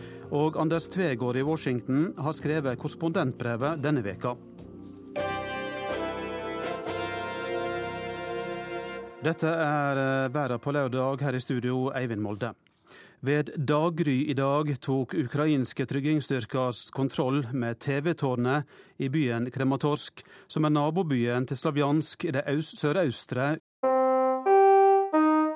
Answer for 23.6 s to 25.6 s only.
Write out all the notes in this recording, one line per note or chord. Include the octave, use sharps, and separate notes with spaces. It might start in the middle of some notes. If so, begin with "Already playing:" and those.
C4
G4
D#4